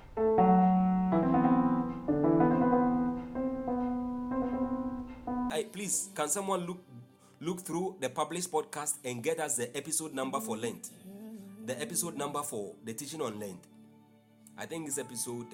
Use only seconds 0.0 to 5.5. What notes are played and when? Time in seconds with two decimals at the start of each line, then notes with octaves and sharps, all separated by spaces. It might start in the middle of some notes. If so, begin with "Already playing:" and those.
0.17 A3 A4
0.38 F#3 F#4
1.12 E3 E4
1.23 C4
1.34 B3
1.44 C4
2.08 D3 D4
2.24 E3 E4
2.40 B3 B4
2.51 C4 C5
2.61 B3 B4
2.72 B3 B4
3.35 C4 C5
3.67 B3 B4
4.31 C4 C5
4.42 B3 B4
4.53 C4 C5
4.63 C4 C5
5.27 B3 B4